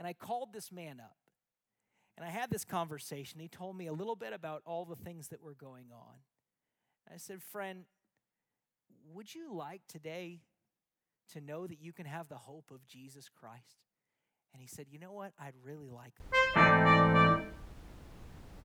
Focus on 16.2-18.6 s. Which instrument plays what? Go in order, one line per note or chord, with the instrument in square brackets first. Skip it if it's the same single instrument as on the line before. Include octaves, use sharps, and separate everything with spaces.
[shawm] C5
[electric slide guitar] G#2 E3 A3 C4 D#4 [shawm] D5
[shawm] D5
D5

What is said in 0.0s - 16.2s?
I called this man up and I had this conversation. He told me a little bit about all the things that were going on. I said, Friend, would you like today to know that you can have the hope of Jesus Christ? And he said, You know what? I'd really like